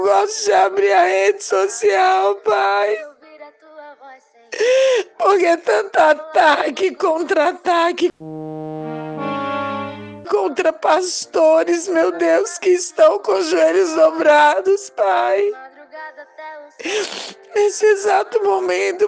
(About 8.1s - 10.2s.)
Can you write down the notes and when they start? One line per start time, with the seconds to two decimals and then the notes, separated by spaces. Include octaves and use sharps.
8.22 D#3
8.81 A#3
9.18 G#2 G#3 C#4 D4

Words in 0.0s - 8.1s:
gosto de abrir a rede social, Pai. Porque é tanto ataque, contra-ataque